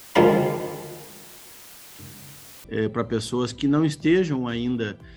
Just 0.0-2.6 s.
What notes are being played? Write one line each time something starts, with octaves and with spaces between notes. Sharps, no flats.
D2 D#3 F3 G#3 F5 B5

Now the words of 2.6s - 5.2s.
para pessoas que não estejam ainda